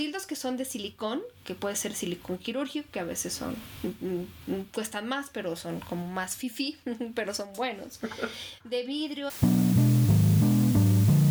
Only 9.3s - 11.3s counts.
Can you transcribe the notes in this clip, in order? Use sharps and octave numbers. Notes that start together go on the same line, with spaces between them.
B2 F#3 B3 D4
B2 G#3 B3 D4
G#2 D#3 F#3
B2 G#3 B3 D4
G#2 F#3 D4
D3 F3 G#3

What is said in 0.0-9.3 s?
dildos que son de silicón, que puede ser silicón quirúrgico, que a veces son mm, mm, cuestan más, pero son como más fifi, pero son buenos. De vidrio,